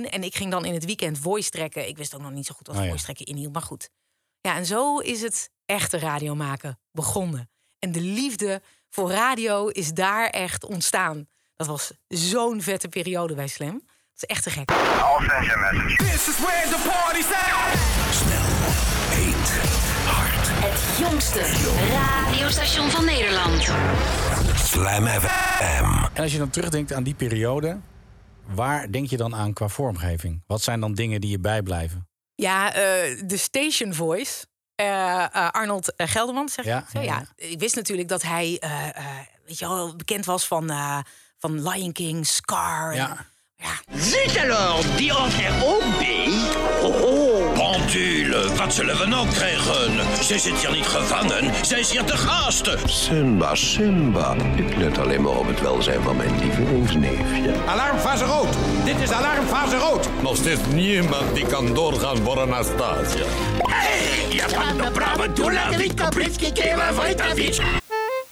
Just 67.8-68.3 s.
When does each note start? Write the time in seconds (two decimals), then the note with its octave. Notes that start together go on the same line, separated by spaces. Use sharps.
67.91 A4
68.09 C5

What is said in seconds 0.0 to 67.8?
En ik ging dan in het weekend voice trekken. Ik wist ook nog niet zo goed wat Oh ja. voice trekken inhield. Maar goed. Ja, en zo is het echte radio maken begonnen. En de liefde voor radio is daar echt ontstaan. Dat was zo'n vette periode bij Slam. Dat is echt te gek. Snel, heet, hard. Het jongste radiostation van Nederland. Slam FM. En als je dan terugdenkt aan die periode, waar denk je dan aan qua vormgeving? Wat zijn dan dingen die je bijblijven? Ja, eh, de station voice. Eh, eh, Arnold Gelderman, zeg Ja, je? Zo, ja, ja, Ik wist natuurlijk dat hij eh, eh, weet je wel, bekend was van, eh, van Lion King, Scar. en- Ja. Zit alors, die er ook bij? Oh, oh. Pendule, wat zullen we nou krijgen? Zij zit hier niet gevangen, zij is hier te gast. Simba, Simba. Ik let alleen maar op het welzijn van mijn lievelingsneefje. Alarmfase rood. Dit is alarmfase rood. Nog steeds niemand die kan doorgaan voor Anastasia. Je bent de brave doela, die kapritski kelen Vojtovic.